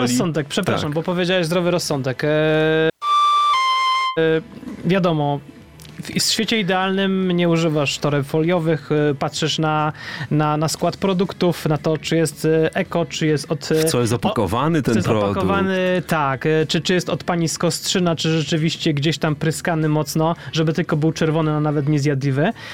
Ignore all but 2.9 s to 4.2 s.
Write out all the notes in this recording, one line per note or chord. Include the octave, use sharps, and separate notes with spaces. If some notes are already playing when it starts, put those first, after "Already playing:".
D6
C6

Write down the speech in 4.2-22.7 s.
Wiadomo, w świecie idealnym nie używasz toreb foliowych, e, patrzysz na, na, na skład produktów, na to, czy jest e, eko, czy jest od... W co jest opakowany ten czy jest produkt. opakowany, tak, czy, czy jest od pani z Kostrzyna, czy rzeczywiście gdzieś tam pryskany mocno, żeby tylko był czerwony, a nawet niezjadliwy.